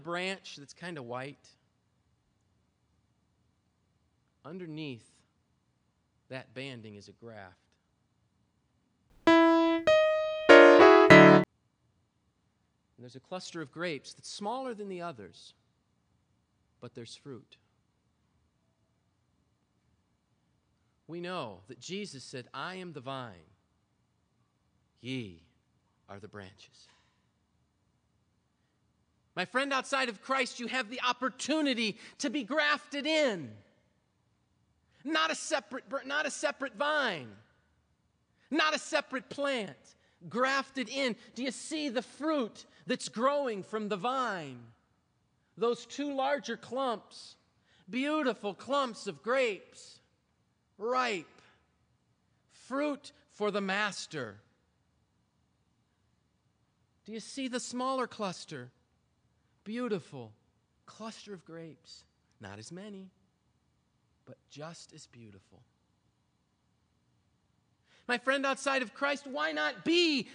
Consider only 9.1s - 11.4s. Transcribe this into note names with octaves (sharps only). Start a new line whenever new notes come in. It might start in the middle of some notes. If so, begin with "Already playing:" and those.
E4
D#5
D4 F4 A#4 C#5 D#5
E4 F#4 G#4 E5
D3 F#3 E4 D#5 B6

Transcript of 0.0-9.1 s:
branch that's kind of white? Underneath that banding is a graft.